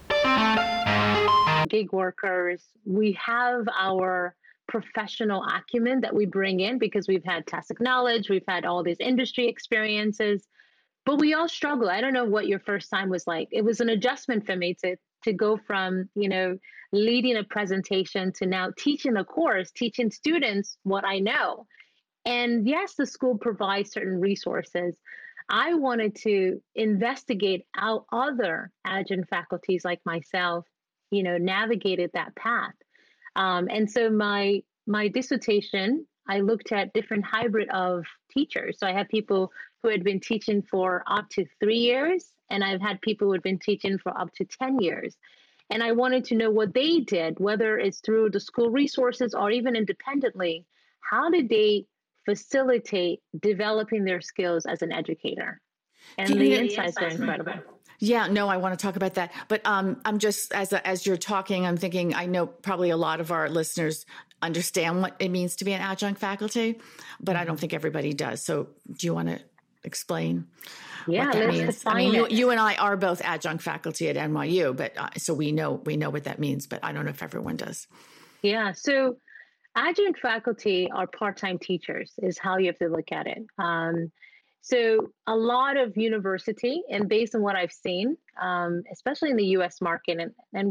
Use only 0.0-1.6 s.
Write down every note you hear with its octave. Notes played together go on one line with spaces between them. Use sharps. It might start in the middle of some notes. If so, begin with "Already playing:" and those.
D5
C4
A3
F5
G#2
G#4
C6
D#3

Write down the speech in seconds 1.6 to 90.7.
gig workers, we have our professional acumen that we bring in because we've had tacit knowledge, we've had all these industry experiences, but we all struggle. I don't know what your first time was like. It was an adjustment for me to to go from, you know, leading a presentation to now teaching a course, teaching students what I know. And yes, the school provides certain resources. I wanted to investigate how other adjunct faculties like myself, you know, navigated that path. Um, and so my my dissertation, I looked at different hybrid of teachers. So I have people who had been teaching for up to three years, and I've had people who had been teaching for up to 10 years. And I wanted to know what they did, whether it's through the school resources or even independently. How did they facilitate developing their skills as an educator? And the insights are incredible. Yeah, no, I want to talk about that. But um, I'm just as as you're talking, I'm thinking. I know probably a lot of our listeners understand what it means to be an adjunct faculty, but I don't think everybody does. So, do you want to explain? Yeah, that let's means? I mean. You, you, and I are both adjunct faculty at NYU, but uh, so we know we know what that means. But I don't know if everyone does. Yeah, so adjunct faculty are part-time teachers is how you have to look at it. Um, so a lot of university, and based on what I've seen, um, especially in the U.S. market, and, and